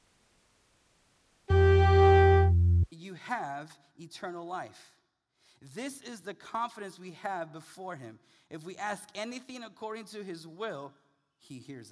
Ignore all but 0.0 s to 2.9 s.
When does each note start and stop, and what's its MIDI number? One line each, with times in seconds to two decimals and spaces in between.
1.50 2.83 41
1.50 2.45 67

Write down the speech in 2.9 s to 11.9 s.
you have eternal life. This is the confidence we have before Him. If we ask anything according to His will, He hears